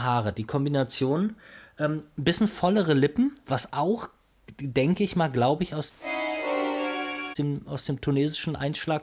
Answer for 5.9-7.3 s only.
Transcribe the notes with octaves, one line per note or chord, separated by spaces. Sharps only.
C#4 D#4 E4 D#5 F#5 C7
D4 F#4 G4 A#4 C5 E5
F#4 F#5 F6 G#6 D7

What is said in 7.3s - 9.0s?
dem, aus dem tunesischen Einschlag